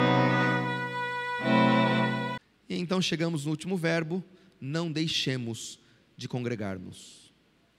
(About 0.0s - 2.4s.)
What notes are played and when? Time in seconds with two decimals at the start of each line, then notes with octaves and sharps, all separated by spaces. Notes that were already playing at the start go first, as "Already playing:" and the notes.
Already playing: C3 F#3 B3 D#4
0.27 B4
0.65 B4
1.41 C3 F#3 A3 C4 E4